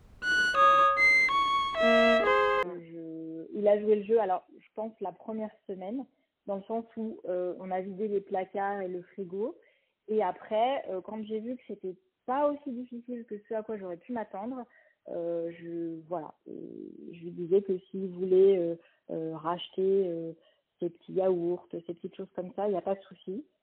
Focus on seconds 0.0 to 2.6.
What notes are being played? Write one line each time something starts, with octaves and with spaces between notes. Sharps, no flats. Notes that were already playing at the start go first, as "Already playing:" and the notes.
F#6
C#5 D#6
C7
C#6
A#3 E5
G#4 C5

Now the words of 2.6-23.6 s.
euh, je, il a joué le jeu. Alors, je pense la première semaine, dans le sens où euh, on a vidé les placards et le frigo. Et après, euh, quand j'ai vu que c'était pas aussi difficile que ce à quoi j'aurais pu m'attendre, euh, je voilà, euh, je lui disais que s'il voulait euh, euh, racheter euh, ces petits yaourts, ces petites choses comme ça, il n'y a pas de souci.